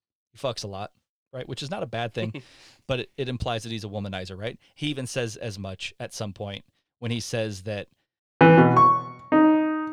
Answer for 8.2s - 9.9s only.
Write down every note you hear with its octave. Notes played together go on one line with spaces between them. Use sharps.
E3
B2
C#6
D#4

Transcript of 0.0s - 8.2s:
He fucks a lot, right? Which is not a bad thing, but it, it implies that he's a womanizer, right? He even says as much at some point when he says that